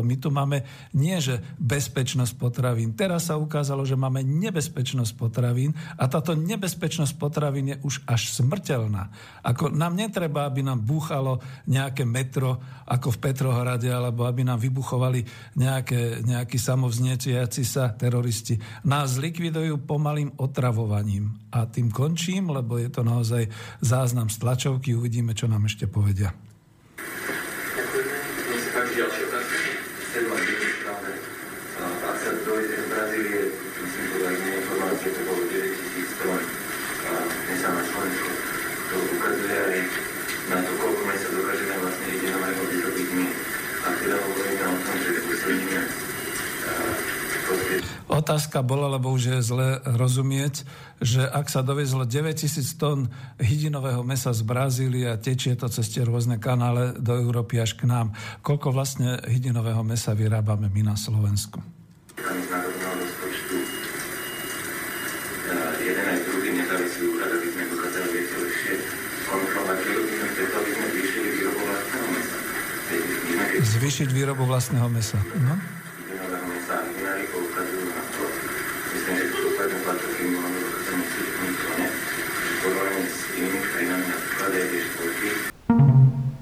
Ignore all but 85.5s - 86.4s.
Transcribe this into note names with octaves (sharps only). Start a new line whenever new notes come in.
A#3
C#3
C3